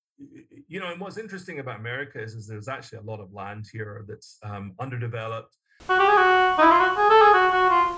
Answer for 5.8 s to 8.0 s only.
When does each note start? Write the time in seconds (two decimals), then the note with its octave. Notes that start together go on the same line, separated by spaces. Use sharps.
5.89 F#4
5.99 G4
6.08 G#4
6.17 F#4
6.58 D#4
6.62 E4
6.71 F4
6.80 F#4
6.97 G#4
7.10 A4
7.21 G#4
7.34 F#4
7.52 F#4
7.70 F4